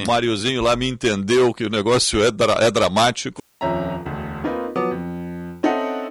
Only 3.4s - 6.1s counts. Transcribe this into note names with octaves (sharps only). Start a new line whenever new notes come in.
D#1 F2 C#4 E5 A#5
E1 D2
A#3 C4 D#4 F4 B4
F3 F#3 B3 D6 D#6
F2
C4 C#4 D#4 A4 E5 F#5